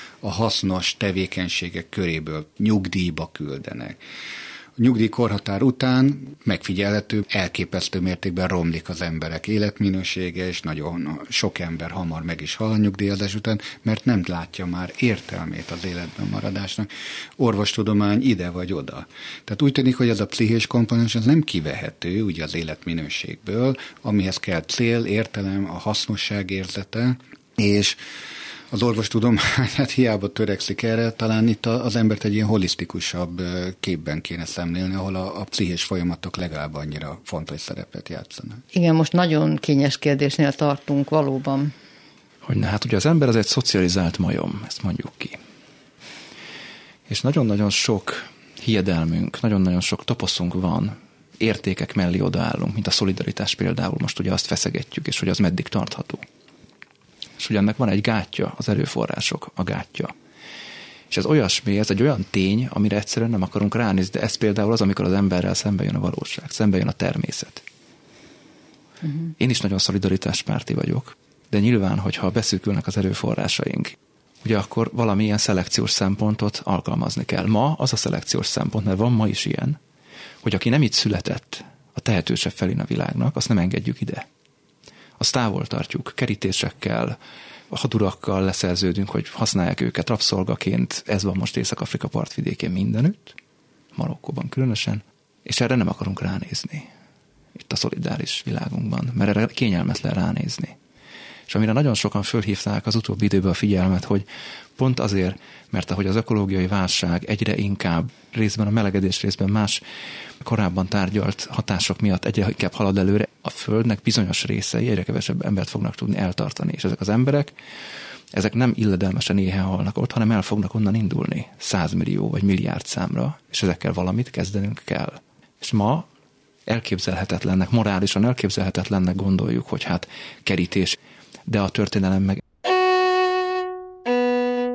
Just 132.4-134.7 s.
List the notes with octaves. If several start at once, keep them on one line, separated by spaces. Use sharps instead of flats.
F#4
B3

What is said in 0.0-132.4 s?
a hasznos tevékenységek köréből, nyugdíjba küldenek nyugdíjkorhatár után megfigyelhető, elképesztő mértékben romlik az emberek életminősége, és nagyon sok ember hamar meg is hal a nyugdíjazás után, mert nem látja már értelmét az életben maradásnak. Orvostudomány ide vagy oda. Tehát úgy tűnik, hogy ez a pszichés komponens az nem kivehető ugye az életminőségből, amihez kell cél, értelem, a hasznosság érzete, és az orvostudomány hát hiába törekszik erre, talán itt az embert egy ilyen holisztikusabb képben kéne szemlélni, ahol a, a pszichés folyamatok legalább annyira fontos szerepet játszanak. Igen, most nagyon kényes kérdésnél tartunk valóban. Hogy ne, hát ugye az ember az egy szocializált majom, ezt mondjuk ki. És nagyon-nagyon sok hiedelmünk, nagyon-nagyon sok toposzunk van, értékek mellé odaállunk, mint a szolidaritás például, most ugye azt feszegetjük, és hogy az meddig tartható és hogy ennek van egy gátja, az erőforrások a gátja. És ez olyasmi, ez egy olyan tény, amire egyszerűen nem akarunk ránézni, de ez például az, amikor az emberrel szembe jön a valóság, szembe jön a természet. Uh-huh. Én is nagyon szolidaritáspárti vagyok, de nyilván, hogyha beszűkülnek az erőforrásaink, ugye akkor valamilyen szelekciós szempontot alkalmazni kell. Ma az a szelekciós szempont, mert van ma is ilyen, hogy aki nem itt született, a tehetősebb felén a világnak, azt nem engedjük ide azt távol tartjuk, kerítésekkel, hadurakkal leszerződünk, hogy használják őket rabszolgaként, ez van most Észak-Afrika partvidékén mindenütt, Marokkóban különösen, és erre nem akarunk ránézni itt a szolidáris világunkban, mert erre kényelmetlen ránézni. És amire nagyon sokan fölhívták az utóbbi időben a figyelmet, hogy pont azért, mert ahogy az ökológiai válság egyre inkább részben a melegedés, részben más korábban tárgyalt hatások miatt egyre inkább halad előre, a Földnek bizonyos részei egyre kevesebb embert fognak tudni eltartani, és ezek az emberek ezek nem illedelmesen éhen halnak ott, hanem el fognak onnan indulni százmillió vagy milliárd számra, és ezekkel valamit kezdenünk kell. És ma elképzelhetetlennek, morálisan elképzelhetetlennek gondoljuk, hogy hát kerítés, de a történelem meg